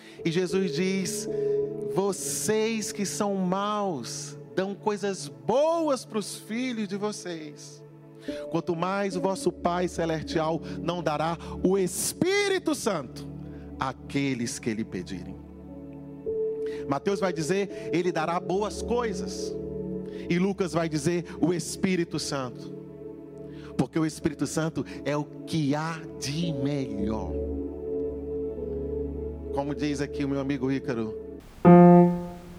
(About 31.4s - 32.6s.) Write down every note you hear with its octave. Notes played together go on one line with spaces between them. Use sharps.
F3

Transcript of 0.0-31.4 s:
e Jesus diz: vocês que são maus, dão coisas boas para os filhos de vocês. Quanto mais o vosso Pai Celestial não dará o Espírito Santo àqueles que lhe pedirem. Mateus vai dizer, ele dará boas coisas. E Lucas vai dizer, o Espírito Santo. Porque o Espírito Santo é o que há de melhor. Como diz aqui o meu amigo Ícaro,